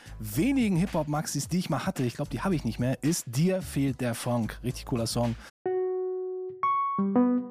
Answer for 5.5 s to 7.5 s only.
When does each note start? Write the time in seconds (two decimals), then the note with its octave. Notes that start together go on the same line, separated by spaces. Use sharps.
5.66 F#4
6.63 C#6
6.99 G3
7.16 B3